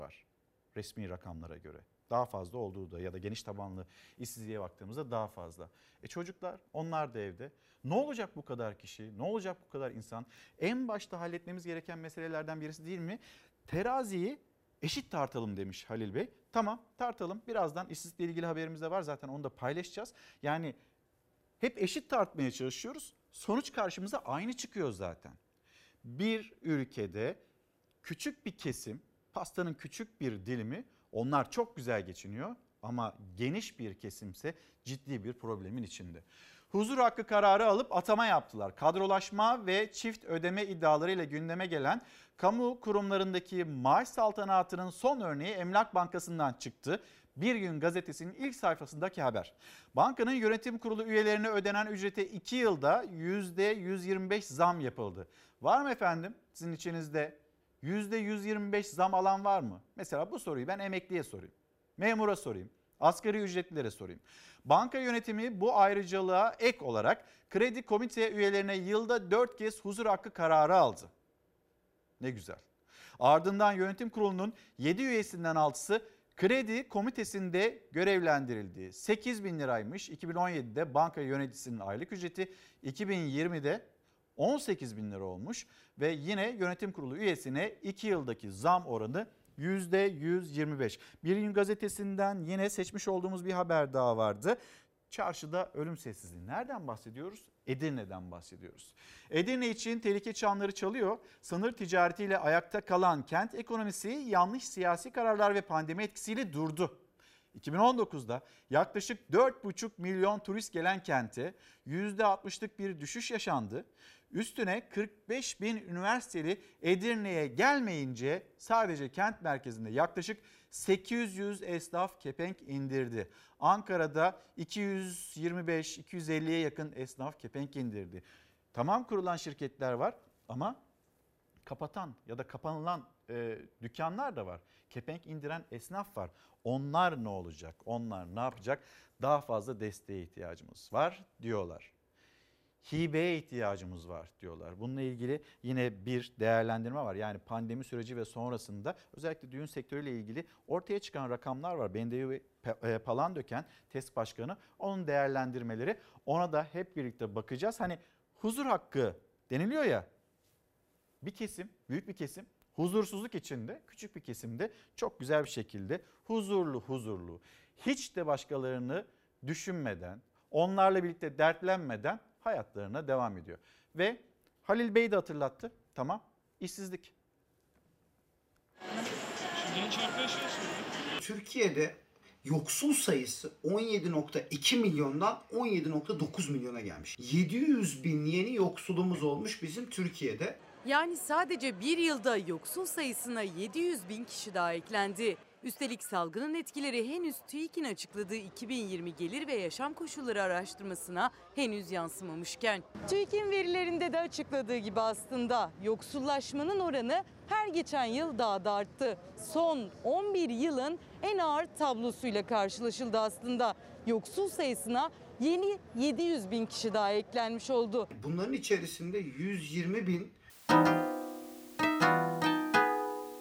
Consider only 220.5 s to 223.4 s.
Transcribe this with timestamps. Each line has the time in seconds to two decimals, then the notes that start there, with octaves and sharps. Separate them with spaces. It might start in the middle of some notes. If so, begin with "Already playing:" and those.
220.69 E3 G3 B3 C4 D#4
220.85 F4 G4
221.79 D#4 E5
222.00 E3 G3 B3 F4 F#4
222.42 D#4 G5 A5
222.74 B3 G#4 B4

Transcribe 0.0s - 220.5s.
var resmi rakamlara göre. Daha fazla olduğu da ya da geniş tabanlı işsizliğe baktığımızda daha fazla. E çocuklar onlar da evde. Ne olacak bu kadar kişi? Ne olacak bu kadar insan? En başta halletmemiz gereken meselelerden birisi değil mi? Teraziyi eşit tartalım demiş Halil Bey. Tamam tartalım. Birazdan işsizlikle ilgili haberimiz de var zaten onu da paylaşacağız. Yani hep eşit tartmaya çalışıyoruz. Sonuç karşımıza aynı çıkıyor zaten. Bir ülkede küçük bir kesim, pastanın küçük bir dilimi onlar çok güzel geçiniyor ama geniş bir kesimse ciddi bir problemin içinde. Huzur hakkı kararı alıp atama yaptılar. Kadrolaşma ve çift ödeme iddialarıyla gündeme gelen kamu kurumlarındaki maaş saltanatının son örneği Emlak Bankası'ndan çıktı. Bir gün gazetesinin ilk sayfasındaki haber. Bankanın yönetim kurulu üyelerine ödenen ücrete 2 yılda %125 zam yapıldı. Var mı efendim sizin içinizde %125 zam alan var mı? Mesela bu soruyu ben emekliye sorayım. Memura sorayım. Asgari ücretlilere sorayım. Banka yönetimi bu ayrıcalığa ek olarak kredi komite üyelerine yılda 4 kez huzur hakkı kararı aldı. Ne güzel. Ardından yönetim kurulunun 7 üyesinden 6'sı kredi komitesinde görevlendirildi. 8 bin liraymış 2017'de banka yöneticisinin aylık ücreti 2020'de 18 bin lira olmuş ve yine yönetim kurulu üyesine 2 yıldaki zam oranı %125. Bir gün gazetesinden yine seçmiş olduğumuz bir haber daha vardı. Çarşıda ölüm sessizliği. Nereden bahsediyoruz? Edirne'den bahsediyoruz. Edirne için tehlike çanları çalıyor. Sınır ticaretiyle ayakta kalan kent ekonomisi yanlış siyasi kararlar ve pandemi etkisiyle durdu. 2019'da yaklaşık 4,5 milyon turist gelen kente %60'lık bir düşüş yaşandı. Üstüne 45 bin üniversiteli Edirne'ye gelmeyince sadece kent merkezinde yaklaşık 800 esnaf kepenk indirdi. Ankara'da 225-250'ye yakın esnaf kepenk indirdi. Tamam kurulan şirketler var ama kapatan ya da kapanılan e, dükkanlar da var. Kepenk indiren esnaf var. Onlar ne olacak? Onlar ne yapacak? Daha fazla desteğe ihtiyacımız var diyorlar. Hibeye ihtiyacımız var diyorlar. Bununla ilgili yine bir değerlendirme var. Yani pandemi süreci ve sonrasında özellikle düğün sektörüyle ilgili ortaya çıkan rakamlar var. Bendevi Palandöken TESK Başkanı onun değerlendirmeleri ona da hep birlikte bakacağız. Hani huzur hakkı deniliyor ya bir kesim, büyük bir kesim huzursuzluk içinde küçük bir kesimde çok güzel bir şekilde huzurlu huzurlu hiç de başkalarını düşünmeden onlarla birlikte dertlenmeden hayatlarına devam ediyor. Ve Halil Bey de hatırlattı tamam işsizlik. Türkiye'de yoksul sayısı 17.2 milyondan 17.9 milyona gelmiş. 700 bin yeni yoksulumuz olmuş bizim Türkiye'de. Yani sadece bir yılda yoksul sayısına 700 bin kişi daha eklendi. Üstelik salgının etkileri henüz TÜİK'in açıkladığı 2020 gelir ve yaşam koşulları araştırmasına henüz yansımamışken. TÜİK'in verilerinde de açıkladığı gibi aslında yoksullaşmanın oranı her geçen yıl daha da arttı. Son 11 yılın en ağır tablosuyla karşılaşıldı aslında. Yoksul sayısına yeni 700 bin kişi daha eklenmiş oldu. Bunların içerisinde 120 bin